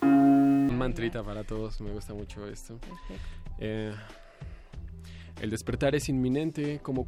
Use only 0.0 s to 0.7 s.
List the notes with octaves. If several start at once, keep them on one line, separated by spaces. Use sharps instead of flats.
C#3